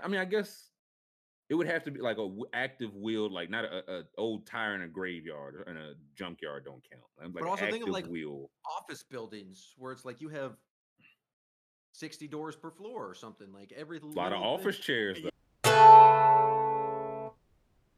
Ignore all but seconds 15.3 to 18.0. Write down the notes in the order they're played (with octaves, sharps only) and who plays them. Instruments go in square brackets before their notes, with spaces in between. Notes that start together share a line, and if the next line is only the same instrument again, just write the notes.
[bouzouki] C#3 A3 A4 B4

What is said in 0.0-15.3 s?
I mean, I guess it would have to be like a w- active wheel, like not a, a old tire in a graveyard or in a junkyard. Don't count. Like But also think of, like, wheel. Office buildings where it's like you have sixty doors per floor or something. Like every A lot of office chairs, though.